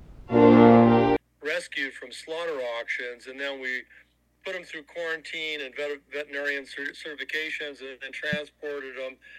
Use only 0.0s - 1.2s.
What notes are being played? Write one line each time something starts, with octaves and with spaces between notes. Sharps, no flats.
A#2 D4 F#4 A4 C5 F5
D4 G4 A#4